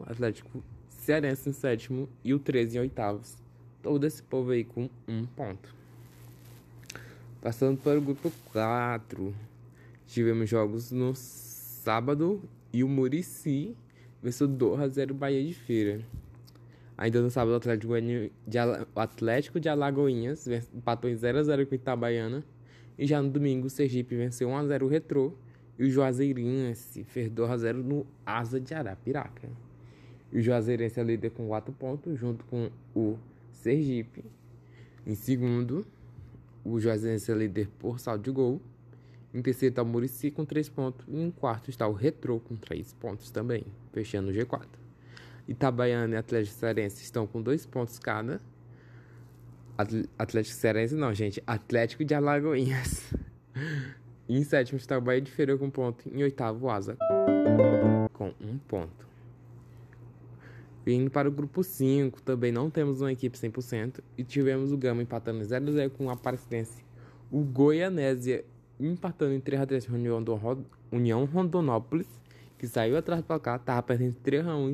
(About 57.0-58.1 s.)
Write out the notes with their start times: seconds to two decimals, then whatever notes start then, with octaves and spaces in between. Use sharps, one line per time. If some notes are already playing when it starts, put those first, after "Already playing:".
Already playing: E5
57.10 G3
57.27 D4
57.45 A2 D5
57.59 C5
57.63 D4
57.73 C5
57.81 A2 D5